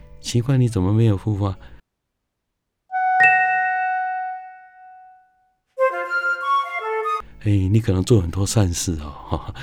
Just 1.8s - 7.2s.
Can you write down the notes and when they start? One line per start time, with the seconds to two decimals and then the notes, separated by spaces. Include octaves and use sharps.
2.92 F#5
3.20 A#6 E7
5.79 C5
5.91 F4
6.06 F6
6.42 C#6
6.65 F5
6.80 A4
7.04 D#6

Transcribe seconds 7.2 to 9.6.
哎，你可能做很多善事哦，